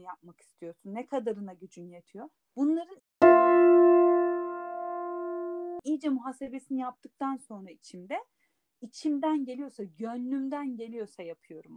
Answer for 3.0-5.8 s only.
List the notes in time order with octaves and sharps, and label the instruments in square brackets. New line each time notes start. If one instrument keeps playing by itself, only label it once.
[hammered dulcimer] F4 E5